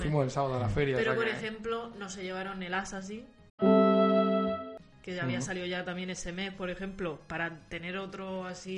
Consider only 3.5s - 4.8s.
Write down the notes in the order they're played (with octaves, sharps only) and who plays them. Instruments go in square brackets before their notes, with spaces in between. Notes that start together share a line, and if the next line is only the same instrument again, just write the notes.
[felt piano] G3 C4 A4 [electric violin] E5